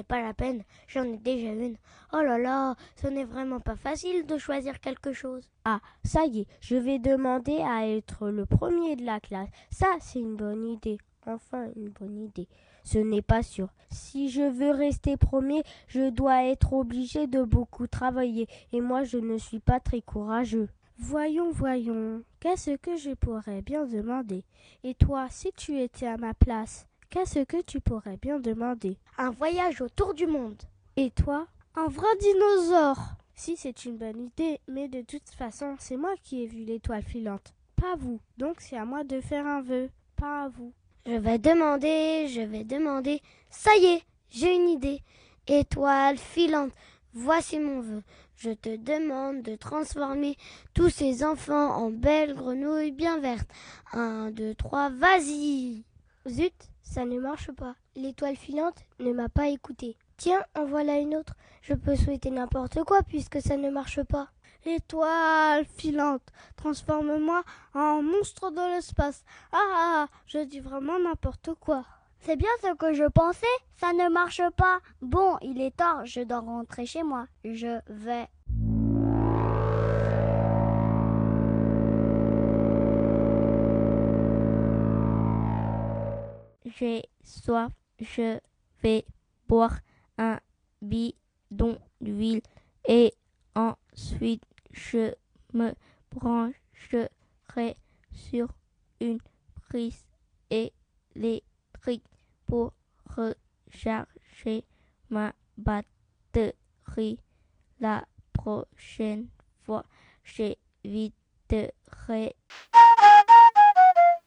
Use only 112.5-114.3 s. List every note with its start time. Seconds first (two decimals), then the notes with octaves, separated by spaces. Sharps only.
112.75 A#5
112.97 A#5
113.01 G#5
113.29 A#5
113.56 G#5
113.76 F#5
113.96 F5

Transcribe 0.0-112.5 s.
pas la peine, j'en ai déjà une. Oh là là, ce n'est vraiment pas facile de choisir quelque chose. Ah, ça y est, je vais demander à être le premier de la classe. Ça, c'est une bonne idée. Enfin, une bonne idée. Ce n'est pas sûr. Si je veux rester premier, je dois être obligé de beaucoup travailler, et moi je ne suis pas très courageux. Voyons, voyons, qu'est-ce que je pourrais bien demander? Et toi, si tu étais à ma place, qu'est-ce que tu pourrais bien demander Un voyage autour du monde. Et toi Un vrai dinosaure. Si c'est une bonne idée, mais de toute façon, c'est moi qui ai vu l'étoile filante, pas vous. Donc c'est à moi de faire un vœu, pas à vous. Je vais demander, je vais demander. Ça y est, j'ai une idée. Étoile filante, voici mon vœu. Je te demande de transformer tous ces enfants en belles grenouilles bien vertes. Un, deux, trois, vas-y. Zut, ça ne marche pas. L'étoile filante ne m'a pas écouté. Tiens, en voilà une autre. Je peux souhaiter n'importe quoi puisque ça ne marche pas. Étoile filante, transforme-moi en monstre de l'espace. Ah, ah, ah, je dis vraiment n'importe quoi. C'est bien ce que je pensais, ça ne marche pas. Bon, il est tard, je dois rentrer chez moi. Je vais. J'ai soif, je vais boire un bidon d'huile et ensuite je me brancherai sur une prise électrique pour recharger ma batterie. La prochaine fois, j'éviterai